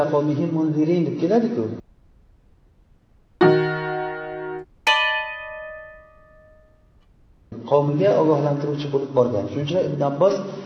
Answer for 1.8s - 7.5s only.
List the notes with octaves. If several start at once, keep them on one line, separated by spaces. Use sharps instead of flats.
D#3 F#4
D5 D#5 A5 B5